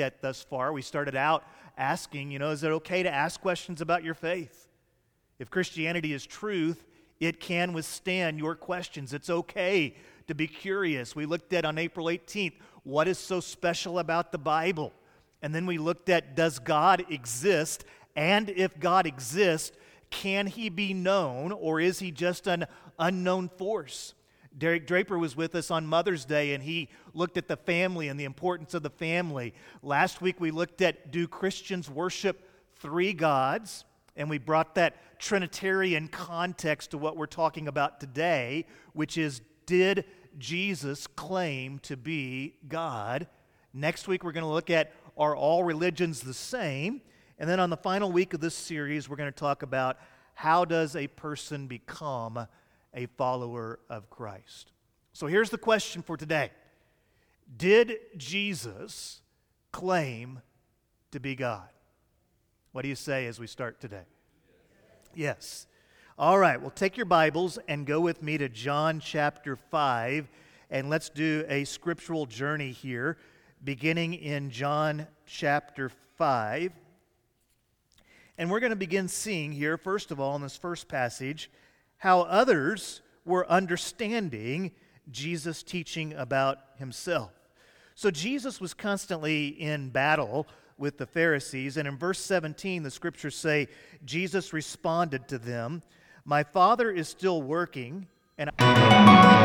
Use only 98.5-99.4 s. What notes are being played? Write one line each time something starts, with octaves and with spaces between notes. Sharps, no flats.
B2 B4
A2 B4
G#2 F#5
F#2 C#6
B4
A2